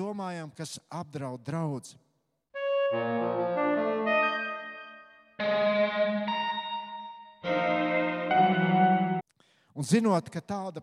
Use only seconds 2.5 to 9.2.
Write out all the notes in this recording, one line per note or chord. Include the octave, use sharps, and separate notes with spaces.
C#5
A#2
F3
F3
D4
A3
D#5
G6
G#3
A#5
F3 A#3 D#4 E4 C5
E3 F#3 G3 F#5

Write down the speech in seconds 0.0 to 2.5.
domājam, kas apdraud draugu.